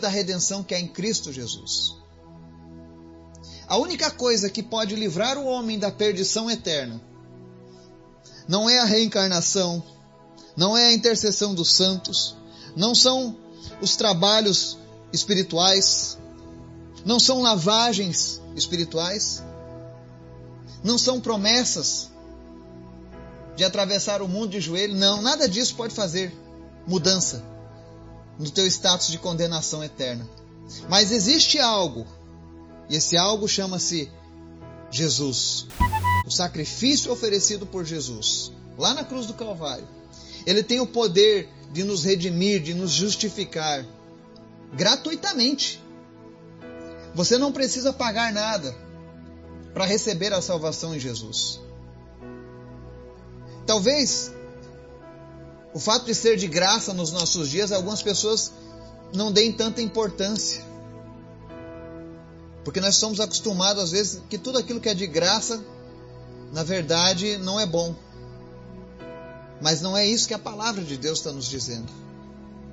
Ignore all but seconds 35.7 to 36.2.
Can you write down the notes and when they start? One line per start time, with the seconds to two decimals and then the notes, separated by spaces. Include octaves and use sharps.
35.80 F#2 B5
35.92 A5
36.04 B5